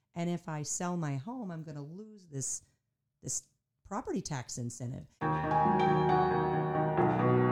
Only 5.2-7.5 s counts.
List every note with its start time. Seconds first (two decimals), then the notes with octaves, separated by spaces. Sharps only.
5.21 D#2 G5
5.44 D#3
5.51 G#5
5.65 F#3
5.79 G5
5.87 D#2
6.09 D#2 F#5
6.31 D#2
6.54 D#2
6.75 D#3
6.97 B1
7.19 B2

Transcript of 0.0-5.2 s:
And if I sell my home, I'm going to lose this this property tax incentive.